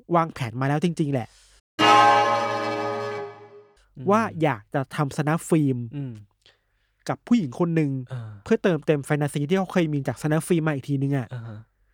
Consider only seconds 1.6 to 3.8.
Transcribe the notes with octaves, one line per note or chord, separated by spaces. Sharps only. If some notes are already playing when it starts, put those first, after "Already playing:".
A2 G#3 D#4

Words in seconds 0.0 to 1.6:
วางแผนมาแล้วจริง ๆ แหละ